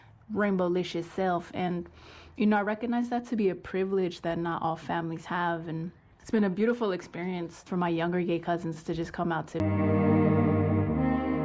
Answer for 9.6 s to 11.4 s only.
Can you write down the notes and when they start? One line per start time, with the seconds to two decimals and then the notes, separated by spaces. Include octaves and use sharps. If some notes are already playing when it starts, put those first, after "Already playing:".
Already playing: G2 D#3
9.69 A#3
10.95 D#2 D#3 C4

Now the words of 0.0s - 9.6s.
rainbow-licious self and you know, I recognize that to be a privilege that not all families have. And it's been a beautiful experience for my younger gay cousins to just come out to